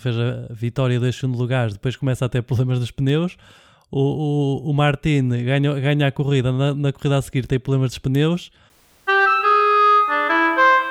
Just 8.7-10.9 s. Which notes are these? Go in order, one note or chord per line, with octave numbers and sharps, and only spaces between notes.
G4
E6
G#4
D4
E4
C5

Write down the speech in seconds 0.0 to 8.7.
fez a vitória dos segundo lugares, depois começa a ter problemas dos pneus. O, o, o Martin ganha, ganha a corrida, na, na corrida a seguir tem problemas dos pneus